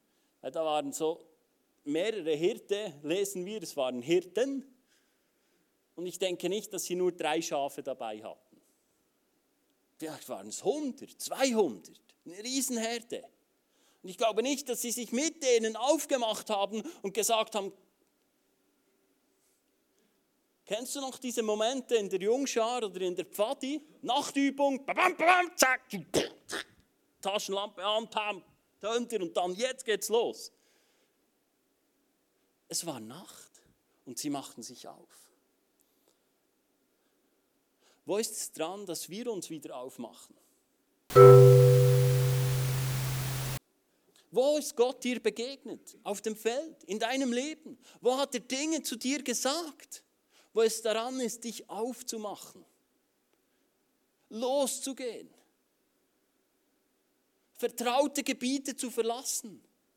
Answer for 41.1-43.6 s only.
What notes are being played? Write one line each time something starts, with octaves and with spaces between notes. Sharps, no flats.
C3 G4 B4 E6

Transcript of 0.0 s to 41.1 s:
Da waren so mehrere Hirte, lesen wir, es waren Hirten. Und ich denke nicht, dass sie nur drei Schafe dabei hatten. Vielleicht waren es 100, 200, eine Riesenherde. Und ich glaube nicht, dass sie sich mit denen aufgemacht haben und gesagt haben, Kennst du noch diese Momente in der Jungschar oder in der Pfadi? Nachtübung, bam, bam, zack, Taschenlampe an, pam, tönt und dann jetzt geht's los. Es war Nacht und sie machten sich auf. Wo ist es dran, dass wir uns wieder aufmachen?